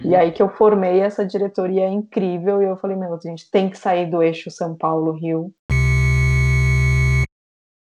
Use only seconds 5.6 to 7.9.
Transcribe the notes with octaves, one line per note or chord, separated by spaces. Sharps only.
C#2 C3 C#7